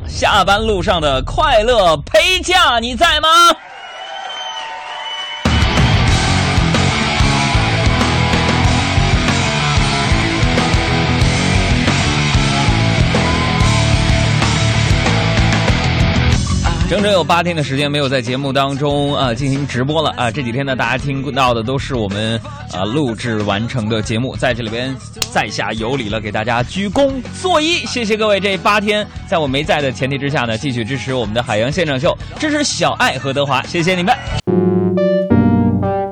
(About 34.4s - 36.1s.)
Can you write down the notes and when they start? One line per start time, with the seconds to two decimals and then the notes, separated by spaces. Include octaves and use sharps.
34.47 G#2 F3 F#3
34.97 D5
35.30 B1 G2 A#3
35.82 G3